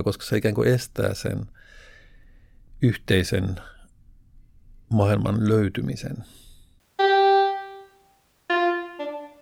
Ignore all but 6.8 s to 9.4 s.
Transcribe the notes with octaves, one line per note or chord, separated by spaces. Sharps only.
G4
F4
D4